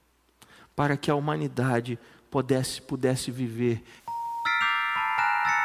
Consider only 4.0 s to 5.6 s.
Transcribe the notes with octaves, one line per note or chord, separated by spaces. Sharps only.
A#5
E6 F6 A6 B6 C7 D7
D6 G6 C7 F7
A5 B5
G#5 A#5 F6 F#6 A#6 E7
E6 A6 A#6 C#7